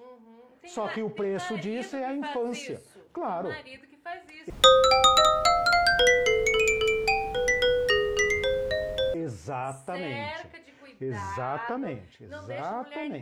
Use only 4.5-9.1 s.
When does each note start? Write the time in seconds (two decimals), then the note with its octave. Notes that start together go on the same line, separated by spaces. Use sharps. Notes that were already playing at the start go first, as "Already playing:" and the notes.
4.64 C5 D#6
4.84 E6
4.91 G5
5.04 D#6
5.17 D#5 E6
5.25 D#6
5.45 F5 E6
5.66 F6
5.73 F5
5.87 G6
5.99 B4
6.07 B6
6.26 A4 C7
6.47 C#7
6.54 A4
6.60 D#7
6.68 D7
6.81 A4
6.88 D7
7.08 G5 D#7
7.35 B4
7.48 B6
7.62 B4
7.89 G#4 A#6
8.17 G#4 B6
8.30 C7
8.44 C5
8.71 D#5
8.98 C5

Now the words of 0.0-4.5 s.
Uhum. Tem Só que o preço disso é a infância. Claro. Tem marido que faz isso.